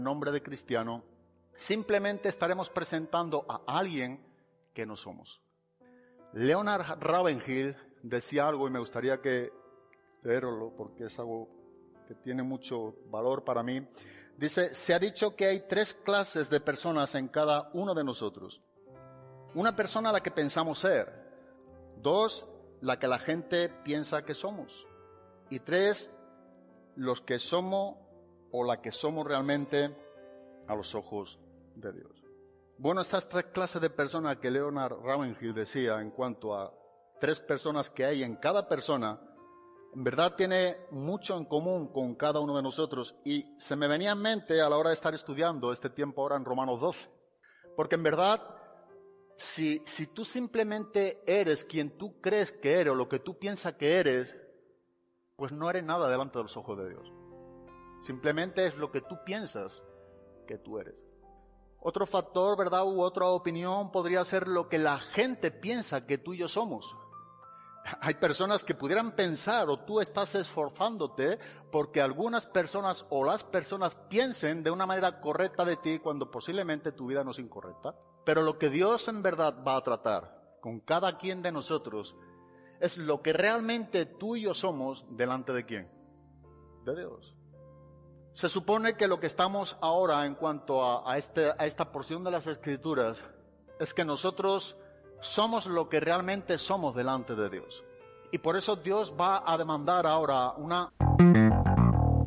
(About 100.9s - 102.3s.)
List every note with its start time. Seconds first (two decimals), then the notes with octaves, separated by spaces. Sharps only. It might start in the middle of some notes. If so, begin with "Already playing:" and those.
101.01 E1
101.19 F3
101.34 A2
101.51 F1
101.66 F#1
101.77 A#1
101.93 D#1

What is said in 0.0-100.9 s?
nombre de cristiano, simplemente estaremos presentando a alguien que no somos. Leonard Ravenhill decía algo y me gustaría que leerlo porque es algo tiene mucho valor para mí. Dice, se ha dicho que hay tres clases de personas en cada uno de nosotros. Una persona la que pensamos ser. Dos, la que la gente piensa que somos. Y tres, los que somos o la que somos realmente a los ojos de Dios. Bueno, estas tres clases de personas que Leonard Ravenhill decía en cuanto a tres personas que hay en cada persona, en verdad tiene mucho en común con cada uno de nosotros y se me venía en mente a la hora de estar estudiando este tiempo ahora en Romanos 12. Porque en verdad si, si tú simplemente eres quien tú crees que eres o lo que tú piensas que eres, pues no eres nada delante de los ojos de Dios. Simplemente es lo que tú piensas que tú eres. Otro factor, ¿verdad? U otra opinión podría ser lo que la gente piensa que tú y yo somos. Hay personas que pudieran pensar o tú estás esforzándote porque algunas personas o las personas piensen de una manera correcta de ti cuando posiblemente tu vida no es incorrecta. Pero lo que Dios en verdad va a tratar con cada quien de nosotros es lo que realmente tú y yo somos delante de quién? De Dios. Se supone que lo que estamos ahora en cuanto a, este, a esta porción de las escrituras es que nosotros somos lo que realmente somos delante de Dios. Y por eso Dios va a demandar ahora una,